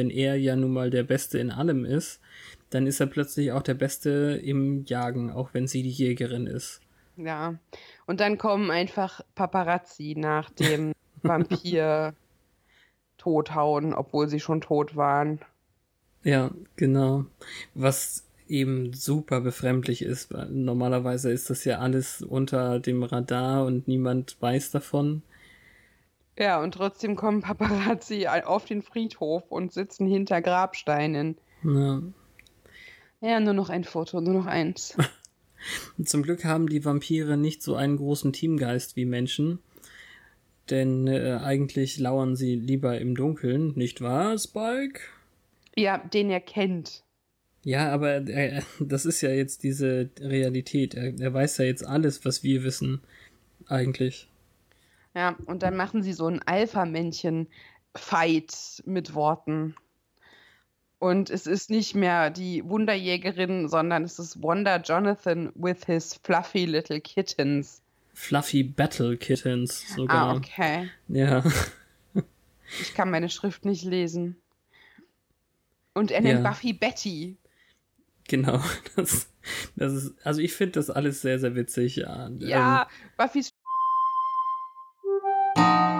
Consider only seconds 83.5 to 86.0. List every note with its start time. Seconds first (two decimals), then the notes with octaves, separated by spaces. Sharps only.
83.67 C6
85.04 G4
85.23 G5
85.56 F3 D#4 F#5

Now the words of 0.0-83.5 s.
wenn er ja nun mal der Beste in allem ist, dann ist er plötzlich auch der Beste im Jagen, auch wenn sie die Jägerin ist. Ja, und dann kommen einfach Paparazzi nach dem Vampir tothauen, obwohl sie schon tot waren. Ja, genau. Was eben super befremdlich ist. Normalerweise ist das ja alles unter dem Radar und niemand weiß davon. Ja, und trotzdem kommen Paparazzi auf den Friedhof und sitzen hinter Grabsteinen. Ja. Ja, nur noch ein Foto, nur noch eins. Zum Glück haben die Vampire nicht so einen großen Teamgeist wie Menschen. Denn äh, eigentlich lauern sie lieber im Dunkeln, nicht wahr, Spike? Ja, den er kennt. Ja, aber äh, das ist ja jetzt diese Realität. Er, er weiß ja jetzt alles, was wir wissen, eigentlich. Ja, und dann machen sie so ein Alpha-Männchen-Fight mit Worten. Und es ist nicht mehr die Wunderjägerin, sondern es ist Wonder Jonathan with his fluffy little kittens. Fluffy Battle Kittens sogar. Ah, okay. Ja. Ich kann meine Schrift nicht lesen. Und er nennt ja. Buffy Betty. Genau, das, das ist, also ich finde das alles sehr, sehr witzig. Ja, ja ähm, Buffys